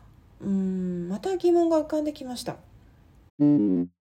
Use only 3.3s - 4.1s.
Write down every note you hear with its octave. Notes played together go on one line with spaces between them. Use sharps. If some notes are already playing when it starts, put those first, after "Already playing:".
D3
G#2
F#2
F2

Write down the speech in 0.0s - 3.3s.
うんまた疑問が浮かんできました。